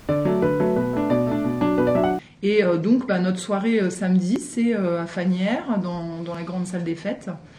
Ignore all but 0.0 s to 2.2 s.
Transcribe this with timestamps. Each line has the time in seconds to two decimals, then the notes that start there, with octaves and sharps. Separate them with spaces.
0.09 D3 D5
0.25 F#3 A3
0.42 D3 B4
0.60 F#3 A3
0.76 B2 B4
0.93 A3 D4
1.10 B2 D5
1.27 A3 D4
1.44 B2
1.61 F#3 D4
1.78 B2 B4
1.87 D5
1.95 F#3 D4 E5
2.04 F#5